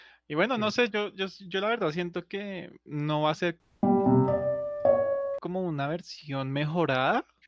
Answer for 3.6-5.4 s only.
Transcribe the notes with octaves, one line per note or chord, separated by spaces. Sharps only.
G3
C3
D5
C#5